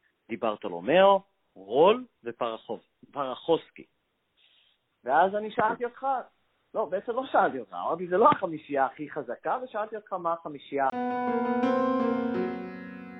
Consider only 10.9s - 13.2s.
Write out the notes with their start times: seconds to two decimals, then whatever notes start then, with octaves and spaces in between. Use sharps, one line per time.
10.92 B3
11.10 B3
11.27 A#3
11.45 B3
11.63 C4
12.00 A#3
12.34 F#3